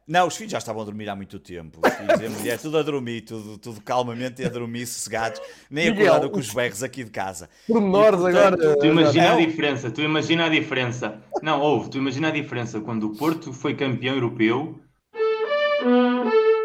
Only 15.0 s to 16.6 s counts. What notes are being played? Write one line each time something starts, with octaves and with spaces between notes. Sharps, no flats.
A4
D5
B3
A4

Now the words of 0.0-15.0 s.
Não, os filhos já estavam a dormir há muito tempo. Os filhos a mulher, tudo a dormir, tudo, tudo calmamente e a dormir sossegados, nem acordaram com os berros aqui de casa. Pormenores agora. Tu imagina a diferença, tu imagina a diferença. Não, ouve, tu imagina a diferença. Quando o Porto foi campeão europeu,